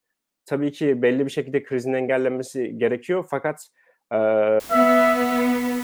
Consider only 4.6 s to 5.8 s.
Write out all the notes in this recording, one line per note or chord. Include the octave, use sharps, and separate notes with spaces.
B3 E5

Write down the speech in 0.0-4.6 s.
tabii ki belli bir şekilde krizin engellenmesi gerekiyor. Fakat e,